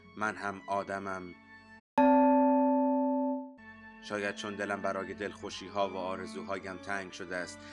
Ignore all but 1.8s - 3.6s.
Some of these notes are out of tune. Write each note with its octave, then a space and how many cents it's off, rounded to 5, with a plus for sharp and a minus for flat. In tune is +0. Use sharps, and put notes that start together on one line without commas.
C4 +0 D5 -35 A5 +0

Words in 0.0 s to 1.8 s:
من هم آدمم